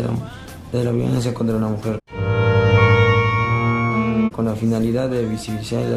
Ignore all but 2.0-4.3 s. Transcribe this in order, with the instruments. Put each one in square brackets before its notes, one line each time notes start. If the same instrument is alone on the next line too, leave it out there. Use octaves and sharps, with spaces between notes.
[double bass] A1 G2 [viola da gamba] A#4
[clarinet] C#6
[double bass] D#2 A#2
[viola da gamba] A3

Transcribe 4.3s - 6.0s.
con la finalidad de visibilizar la